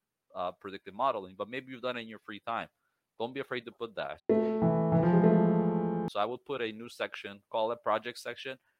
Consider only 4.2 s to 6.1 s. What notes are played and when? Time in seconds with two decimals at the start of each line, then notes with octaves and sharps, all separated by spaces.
4.29 A3
4.62 E3
4.92 E3
5.03 F3
5.13 G#3
5.24 A3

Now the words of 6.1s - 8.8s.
So I would put a new section, call it project section,